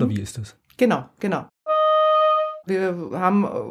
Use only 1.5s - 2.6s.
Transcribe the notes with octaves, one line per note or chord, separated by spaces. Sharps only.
D#5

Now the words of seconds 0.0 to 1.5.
oder wie ist das? Genau, genau.